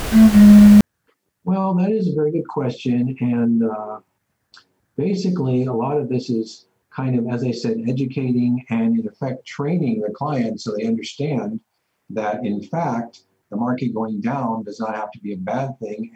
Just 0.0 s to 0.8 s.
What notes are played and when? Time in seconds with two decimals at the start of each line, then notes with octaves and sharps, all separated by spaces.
0.12 A3
0.33 G#3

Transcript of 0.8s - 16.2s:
Well, that is a very good question. And uh, basically, a lot of this is kind of, as I said, educating and, in effect, training the client so they understand that, in fact, the market going down does not have to be a bad thing